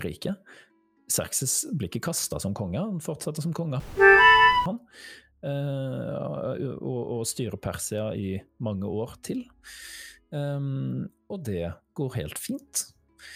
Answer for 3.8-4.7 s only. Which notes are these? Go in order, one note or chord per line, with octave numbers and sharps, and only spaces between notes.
G4 A4
B5